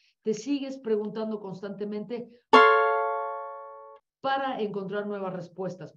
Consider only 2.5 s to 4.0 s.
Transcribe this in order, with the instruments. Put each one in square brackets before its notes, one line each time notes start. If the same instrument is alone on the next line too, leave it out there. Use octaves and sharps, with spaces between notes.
[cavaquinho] A4 C#5 F5 C6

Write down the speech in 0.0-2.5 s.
Te sigues preguntando constantemente